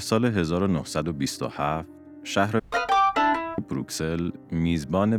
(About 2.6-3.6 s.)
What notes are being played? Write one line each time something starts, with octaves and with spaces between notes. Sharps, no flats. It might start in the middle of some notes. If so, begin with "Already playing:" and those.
B4 D#5 F5 D#6
G5 D6
D4 E4 A5
E4